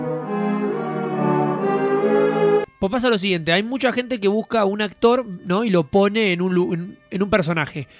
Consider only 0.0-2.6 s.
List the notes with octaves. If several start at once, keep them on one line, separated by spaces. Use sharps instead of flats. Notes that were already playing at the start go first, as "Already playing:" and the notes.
Already playing: D#3 B3
F3 G#3 C4 G#4
D#3 G3 A#3 F#4
D3 F#3 A3 D4
D#3 G#3 C4 G4
E3 A3 C#4 G#4